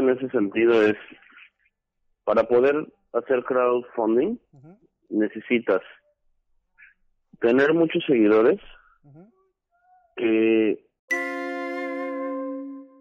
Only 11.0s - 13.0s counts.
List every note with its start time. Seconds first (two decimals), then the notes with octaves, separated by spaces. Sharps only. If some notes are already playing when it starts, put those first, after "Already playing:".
11.11 C#4 F4 C5 B6